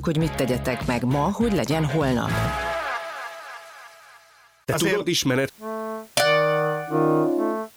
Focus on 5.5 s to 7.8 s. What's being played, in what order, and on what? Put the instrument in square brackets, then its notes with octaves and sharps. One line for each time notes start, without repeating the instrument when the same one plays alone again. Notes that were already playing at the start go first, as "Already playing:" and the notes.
[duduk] A3
[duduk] D#3 [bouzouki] D5 F#5
[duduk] D#3 [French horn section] C#4 D#4 F4
[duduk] A3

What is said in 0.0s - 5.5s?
hogy mit tegyetek meg ma, hogy legyen holnap. Te azért... tudod is menet